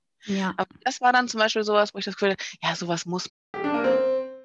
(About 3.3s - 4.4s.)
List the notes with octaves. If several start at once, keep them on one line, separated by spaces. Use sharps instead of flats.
G4
D4
A#3
C4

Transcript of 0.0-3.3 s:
Ja. Aber das war dann zum Beispiel sowas, wo ich das Gefühl hatte, ja, sowas muss